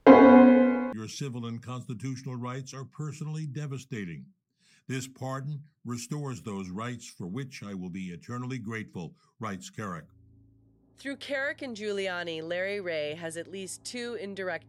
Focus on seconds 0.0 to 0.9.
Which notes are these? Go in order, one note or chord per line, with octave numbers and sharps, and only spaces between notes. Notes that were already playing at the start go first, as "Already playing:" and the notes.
B3 C#4 C5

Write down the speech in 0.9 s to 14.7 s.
your civil and constitutional rights are personally devastating. This pardon restores those rights for which I will be eternally grateful, writes Kerik. Through Kerik and Giuliani, Larry Ray has at least two indirect